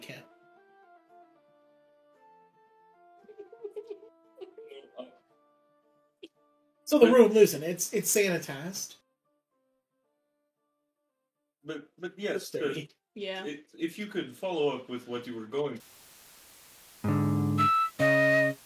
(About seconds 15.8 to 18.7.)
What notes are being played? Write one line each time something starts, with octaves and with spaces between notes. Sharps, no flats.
G#2 D3
E6
C#3 D#5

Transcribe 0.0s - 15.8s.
count. Uh, So the room, listen, it's it's sanitized. But but yes, but. Yeah. it, if you could follow up with what you were going